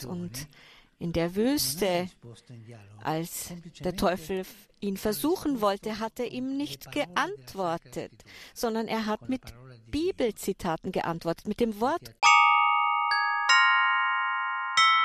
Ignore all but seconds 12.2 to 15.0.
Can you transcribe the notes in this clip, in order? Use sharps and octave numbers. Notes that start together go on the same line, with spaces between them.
G#5 A#5 D6 D#6 C#7 F7
G#6
C6 F6 A#6 C#7 F7
E6 B6 C#7 G7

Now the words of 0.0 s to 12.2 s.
und in der Wüste, als der Teufel ihn versuchen wollte, hat er ihm nicht geantwortet, sondern er hat mit Bibelzitaten geantwortet, mit dem Wort